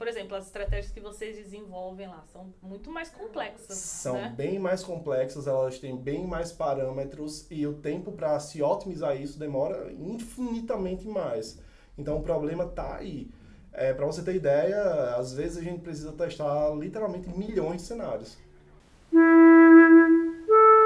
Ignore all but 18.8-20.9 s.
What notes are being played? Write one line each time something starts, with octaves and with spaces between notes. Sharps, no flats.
E4
A4